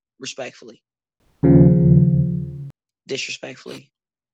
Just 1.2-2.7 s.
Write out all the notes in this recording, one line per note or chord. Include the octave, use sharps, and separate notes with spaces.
D#2 C#3 F3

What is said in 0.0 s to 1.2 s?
Respectfully.